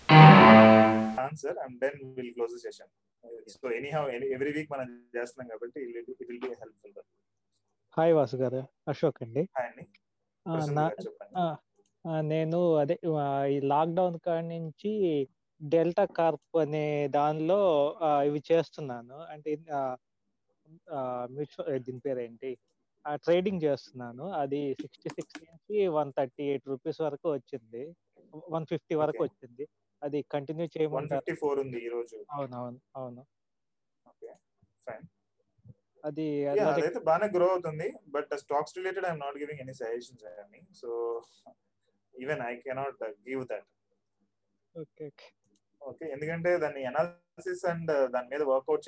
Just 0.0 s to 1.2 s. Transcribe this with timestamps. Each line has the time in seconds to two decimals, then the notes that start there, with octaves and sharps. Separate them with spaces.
0.11 D#3
0.21 G2
0.31 F#2
0.41 A2